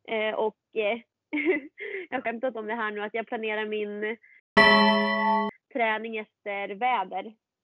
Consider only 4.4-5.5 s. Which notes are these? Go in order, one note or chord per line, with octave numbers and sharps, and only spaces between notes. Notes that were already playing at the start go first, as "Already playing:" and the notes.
G#3 G#4 E5 A5 C#6 B6